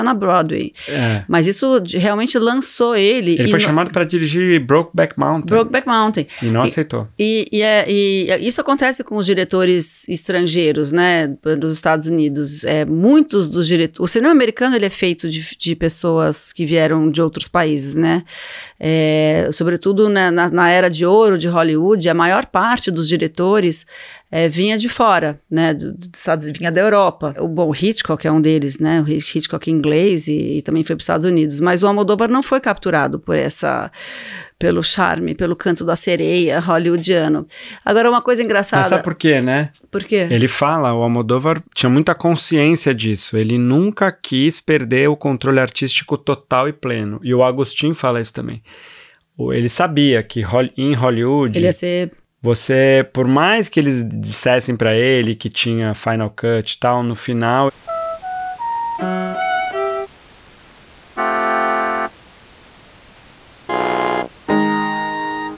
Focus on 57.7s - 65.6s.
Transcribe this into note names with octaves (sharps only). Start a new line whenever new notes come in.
E5
F#5
A#5
F#3 E5
F#5
G4 E5
A3 C4 F4 G4 F#5
B1 F4 G#4 C6
D#3 G#3 A#5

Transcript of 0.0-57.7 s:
na Broadway. É. Mas isso realmente lançou ele. Ele foi no- chamado para dirigir Brokeback Mountain Brokeback Mountain. e não aceitou. E, e, é- e isso acontece com os diretores estrangeiros, né, dos Estados Unidos. É, muitos dos diretores. O cinema americano ele é feito de, de pessoas que vieram de outros países, né? É, sobretudo na, na era de ouro de Hollywood, a maior parte dos diretores é, vinha de fora, né? do- Dos Estados vinha da Europa. O bom Hitchcock é um deles, né? O Hitchcock inglês e, e também foi para os Estados Unidos. Mas o Almodóvar não foi capturado por essa pelo charme, pelo canto da sereia hollywoodiano. Agora, uma coisa engraçada. Mas sabe por quê, né? Por quê? Ele fala, o Almodóvar tinha muita consciência disso. Ele nunca quis perder o controle artístico total e pleno. E o Agostinho fala isso também. Ele sabia que em Hollywood, Ele ia ser. Você, por mais que eles dissessem pra ele que tinha Final Cut e tal, no final